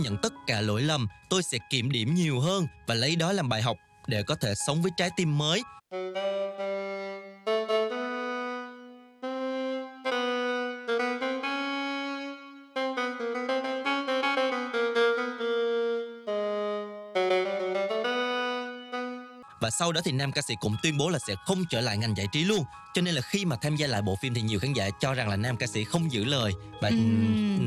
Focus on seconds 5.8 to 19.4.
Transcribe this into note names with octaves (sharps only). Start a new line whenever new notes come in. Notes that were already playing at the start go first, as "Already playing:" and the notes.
F#3
G3
G3
A3
A3
B3
C4
C4
B3
A#3
B3
C4
C#4
C4
B3
A#3
B3
C4
C4
C#4
C4
C#4
C4
B3
A#3
A#3
B3
A#3
G#3
F#3
F#3
G3
F#3
G3
A3
B3
B3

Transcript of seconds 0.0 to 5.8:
nhận tất cả lỗi lầm, tôi sẽ kiểm điểm nhiều hơn và lấy đó làm bài học để có thể sống với trái tim mới.